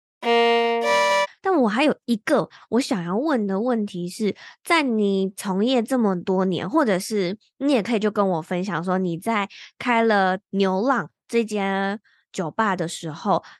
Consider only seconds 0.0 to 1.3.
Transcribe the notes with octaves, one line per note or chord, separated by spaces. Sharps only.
A#3
D5 B5